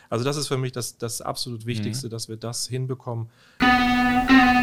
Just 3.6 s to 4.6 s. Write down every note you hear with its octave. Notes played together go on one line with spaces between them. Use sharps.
B3
C4
B3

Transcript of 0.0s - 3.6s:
Also das ist für mich das, das absolut Wichtigste, mhm. dass wir das hinbekommen.